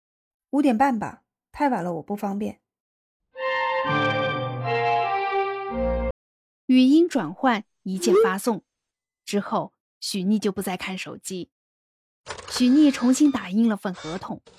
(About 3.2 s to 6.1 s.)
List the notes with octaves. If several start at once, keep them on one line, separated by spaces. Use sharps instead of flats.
C5 A5 A#5 C6
A2 D3 G4 C5 D6 G6
B2
A#4 F5 G#5 C6 E6
G4
A#1 A#3 C5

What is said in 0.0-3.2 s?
五点半吧，太晚了我不方便。